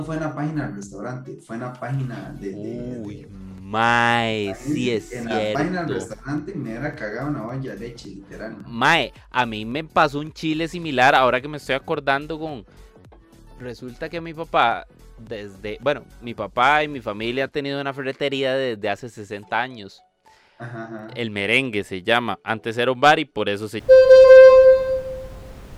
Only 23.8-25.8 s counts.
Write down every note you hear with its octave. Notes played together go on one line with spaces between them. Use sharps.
C5
C5
C5